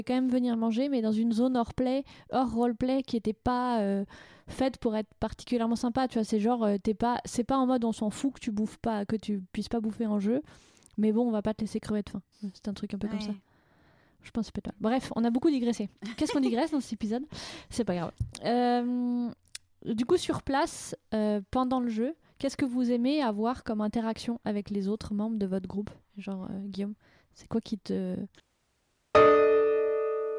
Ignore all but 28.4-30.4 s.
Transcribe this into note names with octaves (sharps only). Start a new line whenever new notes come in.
D4 A4 D#5 D#6